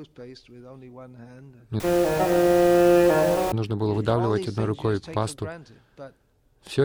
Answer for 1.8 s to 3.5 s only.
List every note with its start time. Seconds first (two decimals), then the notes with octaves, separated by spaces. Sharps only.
1.84 F3
2.04 D#3
2.20 F#3
2.26 F3
3.10 D#3
3.23 F3
3.37 F#3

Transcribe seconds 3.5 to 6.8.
нужно было выдавливать одной рукой пасту. Все